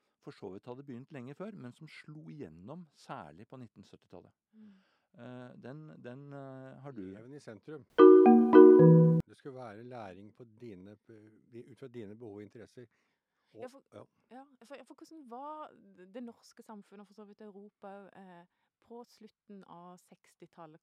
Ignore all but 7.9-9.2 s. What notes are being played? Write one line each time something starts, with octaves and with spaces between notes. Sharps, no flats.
D#4 F#4 A#4
A#3
D#4 F#4 A#4
E3